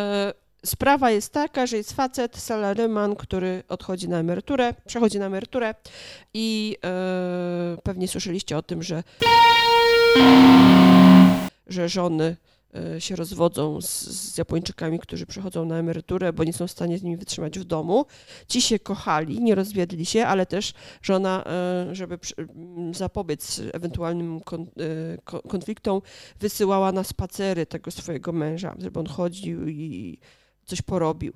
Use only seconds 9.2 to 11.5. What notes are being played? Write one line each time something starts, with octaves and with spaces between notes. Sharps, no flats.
A#4 A#5
F#3 C4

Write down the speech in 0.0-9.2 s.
Sprawa jest taka, że jest facet, salaryman, który odchodzi na emeryturę, przechodzi na emeryturę i e, pewnie słyszeliście o tym, że,